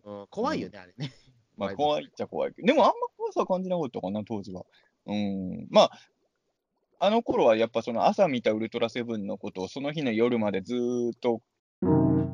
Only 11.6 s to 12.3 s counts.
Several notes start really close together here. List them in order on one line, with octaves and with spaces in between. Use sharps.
F#3 F#2 D#3 C3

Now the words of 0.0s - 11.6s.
うん怖いよね、あれね。まあ、怖いっちゃ怖いけど、でもあんま怖さは感じなかったかな、当時は。うん。まあ、あの頃はやっぱその朝見たウルトラセブンのことをその日の夜までずーっと、